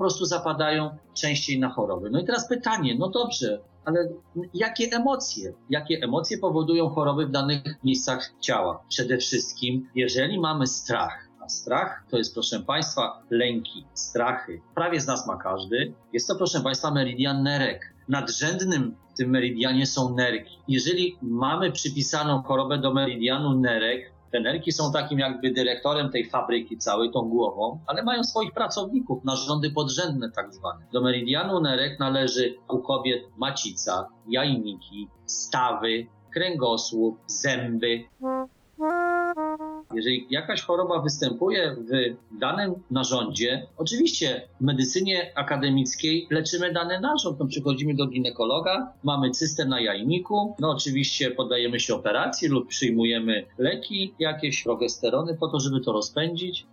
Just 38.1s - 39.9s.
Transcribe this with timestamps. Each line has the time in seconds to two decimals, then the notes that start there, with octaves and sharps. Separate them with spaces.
38.21 C4
38.79 D#4
38.90 F4
39.36 D#4
39.58 D#4